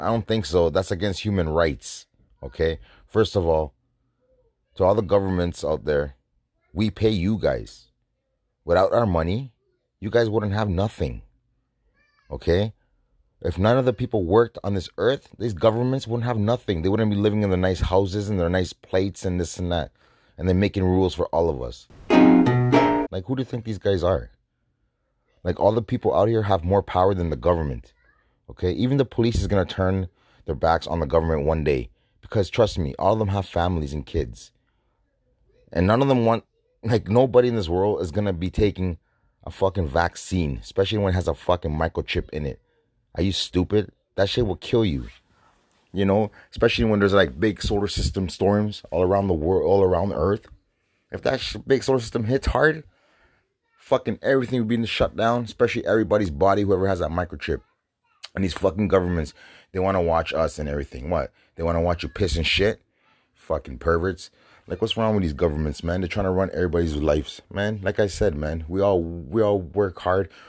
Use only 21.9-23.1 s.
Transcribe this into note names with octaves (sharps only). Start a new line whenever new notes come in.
F#3 C4 C#4 D#4 F4 G#4
B2
D4 G#4 A#4 C5 C#5 E5